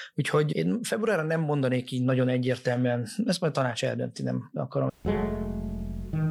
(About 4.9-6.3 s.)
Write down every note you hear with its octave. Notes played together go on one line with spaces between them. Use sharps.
F1 F#3 G#3 A3
D#3